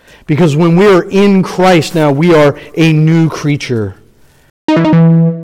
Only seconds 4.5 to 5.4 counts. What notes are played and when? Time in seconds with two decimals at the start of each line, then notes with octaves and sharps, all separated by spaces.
4.68 D#4
4.77 E3
4.85 D#4
4.93 E3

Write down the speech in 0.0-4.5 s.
Because when we are in Christ now, we are a new creature.